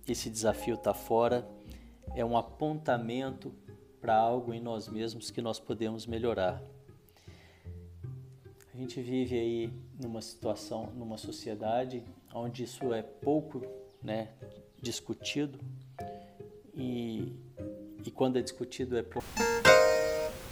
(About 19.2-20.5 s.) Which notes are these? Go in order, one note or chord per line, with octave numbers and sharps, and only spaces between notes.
A#3 A5
D#4 A#4 C5 D#5 F5 F#5